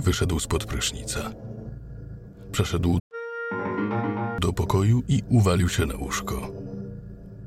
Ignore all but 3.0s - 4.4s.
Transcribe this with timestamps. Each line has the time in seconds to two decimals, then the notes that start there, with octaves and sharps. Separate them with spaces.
3.13 A#4
3.51 F#2
3.59 E2
3.65 F#2
3.78 G#2
3.90 A#2 A#4
4.04 G#2
4.17 A#2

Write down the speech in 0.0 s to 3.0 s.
wyszedł spod prysznica. Przeszedł